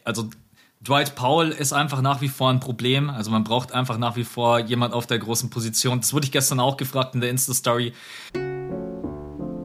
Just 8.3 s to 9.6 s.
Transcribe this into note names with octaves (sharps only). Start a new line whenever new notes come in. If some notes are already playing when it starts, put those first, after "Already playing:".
C#3 F#4
F3 A3 C#4
D2
D3 F3 A3 C4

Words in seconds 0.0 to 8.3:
Also Dwight Powell ist einfach nach wie vor ein Problem. Also man braucht einfach nach wie vor jemand auf der großen Position. Das wurde ich gestern auch gefragt in der Insta-Story.